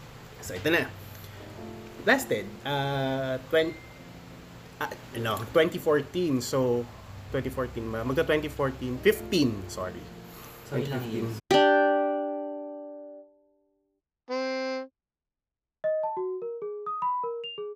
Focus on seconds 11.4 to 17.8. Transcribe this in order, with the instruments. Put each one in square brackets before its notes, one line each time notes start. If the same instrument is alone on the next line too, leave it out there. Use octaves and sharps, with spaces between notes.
[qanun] D4 G4
[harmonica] C4
[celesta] D#5
A5
F#4
A#4
G#4
D#6
B5
A#4
F7
G#4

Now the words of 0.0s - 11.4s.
So, ito na. Lasted. Uh, 20, ah, no, 2014. So, 2014 ba? Magka 2014. 15, sorry. So, ilang years?